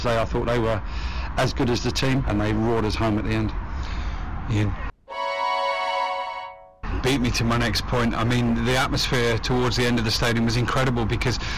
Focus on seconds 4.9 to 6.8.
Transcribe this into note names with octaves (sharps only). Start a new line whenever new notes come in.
C#5 E5 F#5 A#5 B5 C#6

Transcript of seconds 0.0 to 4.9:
They, I thought they were as good as the team, and they roared us home at the end. You